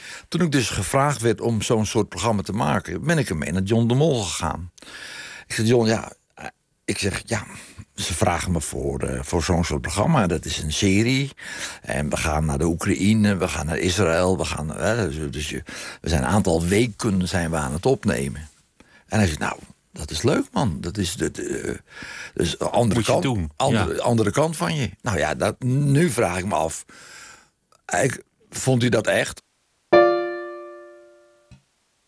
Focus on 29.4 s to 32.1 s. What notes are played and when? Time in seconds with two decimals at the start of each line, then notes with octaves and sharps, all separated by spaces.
29.93 F4 D5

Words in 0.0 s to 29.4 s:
Toen ik dus gevraagd werd om zo'n soort programma te maken... ben ik ermee naar John de Mol gegaan. Ik zeg, John, ja... eh, Ik zeg, ja, ze vragen me voor, eh, voor zo'n soort programma. Dat is een serie. En we gaan naar de Oekraïne, we gaan naar Israël. We, gaan, eh, dus- dus je, we zijn een aantal weken zijn we aan het opnemen. En hij zegt, nou, dat is leuk, man. Dat is de, de, dus de andere, Moet je kant, doen, andere, ja. andere kant van je. Nou ja, dat, nu vraag ik me af. Ik, vond u dat echt?